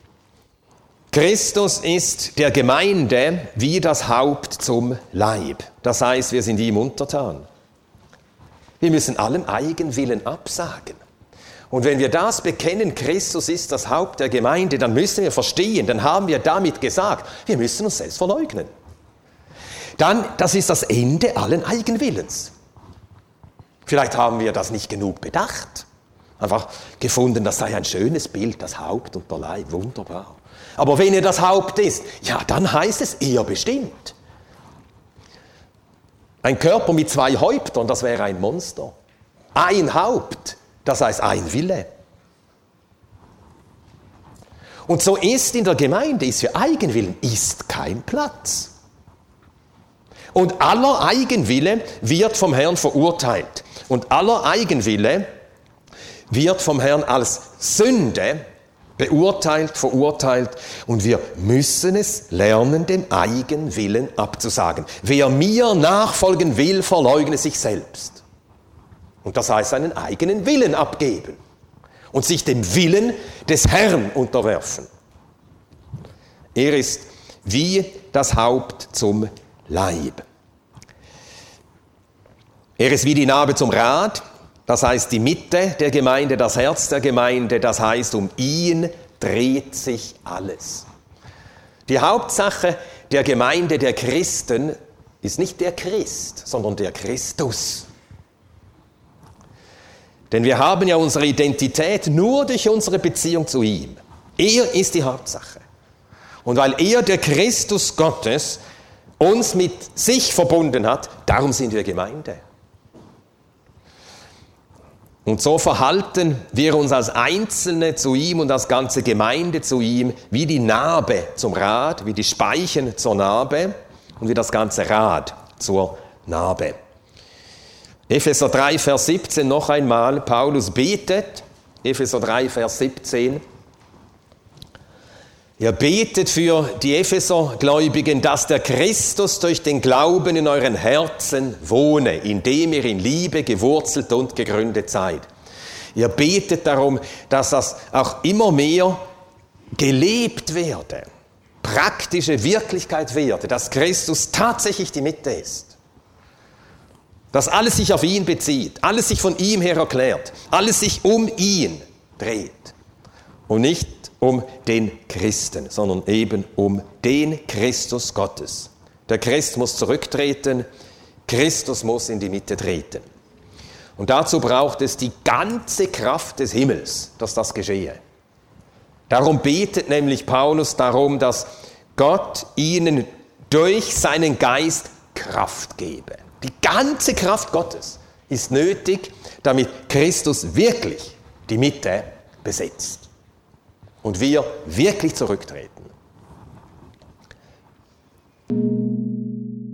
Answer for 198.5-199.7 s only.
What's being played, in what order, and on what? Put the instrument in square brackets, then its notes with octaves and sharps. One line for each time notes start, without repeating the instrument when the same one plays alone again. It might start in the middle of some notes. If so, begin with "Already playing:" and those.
Already playing: [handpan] B2 G#3 A#3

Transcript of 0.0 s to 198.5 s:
Christus ist der Gemeinde wie das Haupt zum Leib. Das heißt, wir sind ihm untertan. Wir müssen allem Eigenwillen absagen. Und wenn wir das bekennen, Christus ist das Haupt der Gemeinde, dann müssen wir verstehen, dann haben wir damit gesagt, wir müssen uns selbst verleugnen. Dann, das ist das Ende allen Eigenwillens. Vielleicht haben wir das nicht genug bedacht. Einfach gefunden, das sei ein schönes Bild, das Haupt und der Leib, wunderbar. Aber wenn er das Haupt ist, ja, dann heißt es eher bestimmt. Ein Körper mit zwei Häuptern, das wäre ein Monster. Ein Haupt, das heißt ein Wille. Und so ist in der Gemeinde, ist für Eigenwillen, ist kein Platz. Und aller Eigenwille wird vom Herrn verurteilt. Und aller Eigenwille wird vom Herrn als Sünde beurteilt, verurteilt und wir müssen es lernen, dem Eigenwillen abzusagen. Wer mir nachfolgen will, verleugne sich selbst. Und das heißt seinen eigenen Willen abgeben und sich dem Willen des Herrn unterwerfen. Er ist wie das Haupt zum Leib. Er ist wie die Narbe zum Rad, das heißt die Mitte der Gemeinde, das Herz der Gemeinde, das heißt um ihn dreht sich alles. Die Hauptsache der Gemeinde der Christen ist nicht der Christ, sondern der Christus. Denn wir haben ja unsere Identität nur durch unsere Beziehung zu ihm. Er ist die Hauptsache. Und weil er, der Christus Gottes, uns mit sich verbunden hat, darum sind wir Gemeinde. Und so verhalten wir uns als Einzelne zu ihm und als ganze Gemeinde zu ihm wie die Narbe zum Rad, wie die Speichen zur Narbe und wie das ganze Rad zur Narbe. Epheser 3, Vers 17 noch einmal, Paulus betet, Epheser 3, Vers 17, Ihr betet für die Epheser-Gläubigen, dass der Christus durch den Glauben in euren Herzen wohne, indem ihr in Liebe gewurzelt und gegründet seid. Ihr betet darum, dass das auch immer mehr gelebt werde, praktische Wirklichkeit werde, dass Christus tatsächlich die Mitte ist. Dass alles sich auf ihn bezieht, alles sich von ihm her erklärt, alles sich um ihn dreht und nicht um den Christen, sondern eben um den Christus Gottes. Der Christ muss zurücktreten, Christus muss in die Mitte treten. Und dazu braucht es die ganze Kraft des Himmels, dass das geschehe. Darum betet nämlich Paulus darum, dass Gott ihnen durch seinen Geist Kraft gebe. Die ganze Kraft Gottes ist nötig, damit Christus wirklich die Mitte besetzt und wir wirklich zurücktreten.